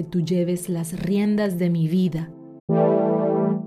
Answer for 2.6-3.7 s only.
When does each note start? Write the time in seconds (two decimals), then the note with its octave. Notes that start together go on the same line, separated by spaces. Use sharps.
2.69 E3 G3 A3